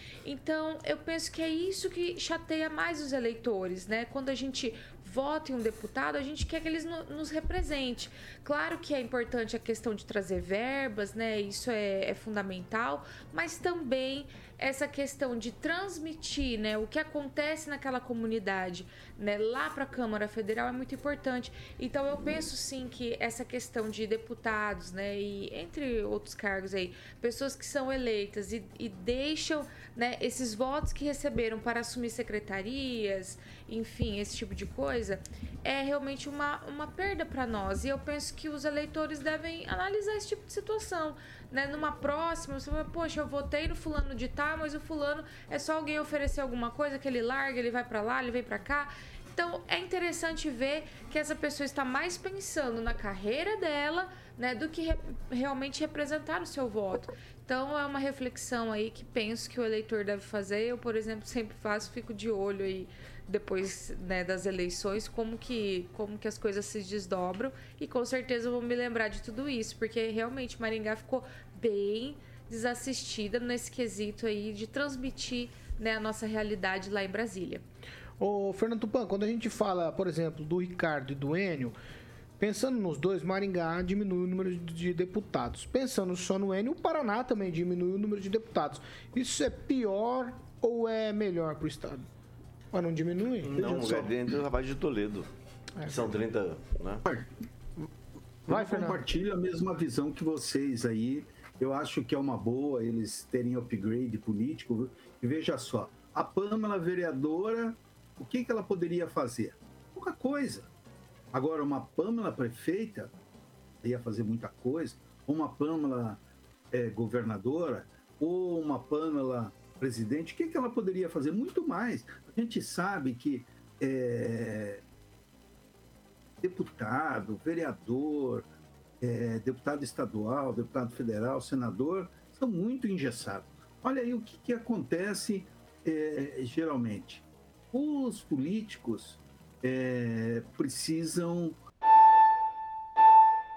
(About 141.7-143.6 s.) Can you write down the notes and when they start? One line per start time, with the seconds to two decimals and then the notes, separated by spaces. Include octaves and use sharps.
141.83 A5
142.97 A5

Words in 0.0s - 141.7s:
Então eu penso que é isso que chateia mais os eleitores, né? Quando a gente vota em um deputado, a gente quer que eles no- nos represente. Claro que é importante a questão de trazer verbas, né? Isso é, é fundamental, mas também essa questão de transmitir, né, o que acontece naquela comunidade, né, lá para a Câmara Federal é muito importante. Então eu penso sim que essa questão de deputados, né, e entre outros cargos aí, pessoas que são eleitas e, e deixam, né, esses votos que receberam para assumir secretarias, enfim, esse tipo de coisa, é realmente uma, uma perda para nós. E eu penso que os eleitores devem analisar esse tipo de situação, né? Numa próxima, você vai, poxa, eu votei no fulano de tal, mas o fulano é só alguém oferecer alguma coisa que ele larga, ele vai para lá, ele vem para cá. Então é interessante ver que essa pessoa está mais pensando na carreira dela, né, do que re- realmente representar o seu voto. Então é uma reflexão aí que penso que o eleitor deve fazer. Eu, por exemplo, sempre faço, fico de olho aí depois né, das eleições como que como que as coisas se desdobram e com certeza vou me lembrar de tudo isso, porque realmente Maringá ficou bem desassistida nesse quesito aí de transmitir né, a nossa realidade lá em Brasília. Ô, Fernando Tupan, quando a gente fala, por exemplo, do Ricardo e do Enio, pensando nos dois, Maringá diminui o número de deputados. Pensando só no Enio, o Paraná também diminui o número de deputados. Isso é pior ou é melhor para o Estado? Mas não diminui? Não, é dentro Rapaz de Toledo. São 30, né? Vai, eu Fernando. compartilho a mesma visão que vocês aí. Eu acho que é uma boa eles terem upgrade político. E veja só, a Pâmela vereadora, o que, que ela poderia fazer? Pouca coisa. Agora, uma Pâmela prefeita ia fazer muita coisa. Uma Pâmela eh, governadora, ou uma Pâmela presidente, o que, que ela poderia fazer? Muito mais. A gente sabe que eh, deputado, vereador, eh, deputado estadual, deputado federal, senador, são muito engessados. Olha aí o que, que acontece eh, geralmente. Os políticos eh, precisam